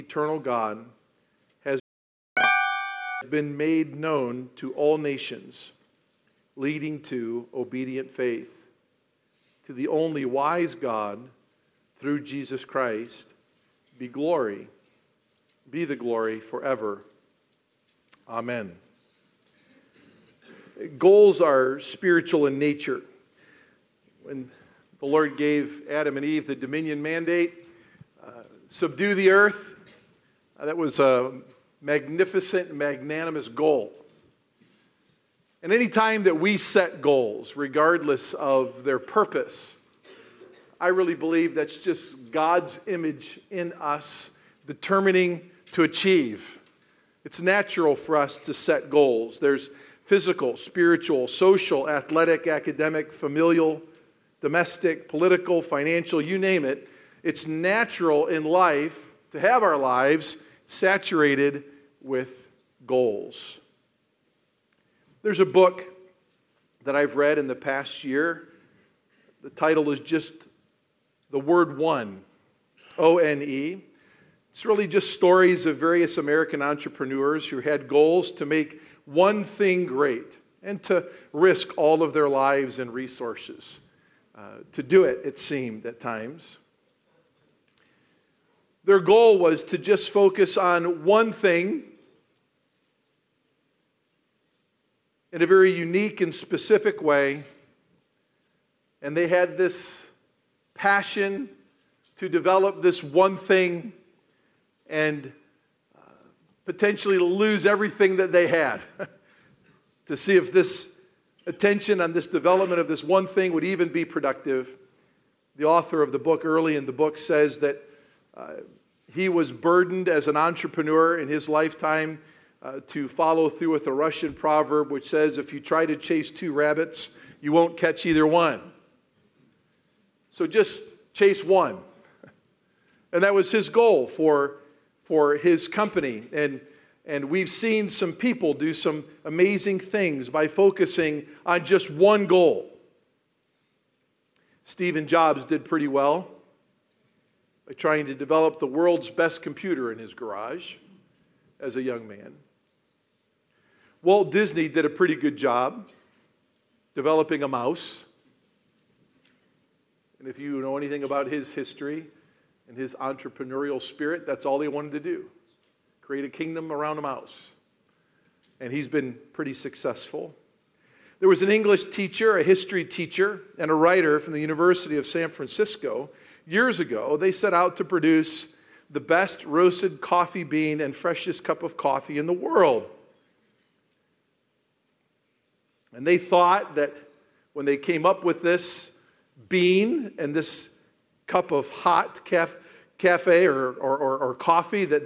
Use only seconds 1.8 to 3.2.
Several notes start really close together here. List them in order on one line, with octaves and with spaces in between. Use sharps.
F#5 G5 D6